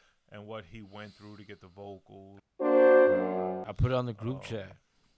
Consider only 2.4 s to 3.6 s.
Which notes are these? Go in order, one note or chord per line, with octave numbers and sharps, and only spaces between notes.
A#3 D4 F#4 C5
F#2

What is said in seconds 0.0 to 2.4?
and what he went through to get the vocals.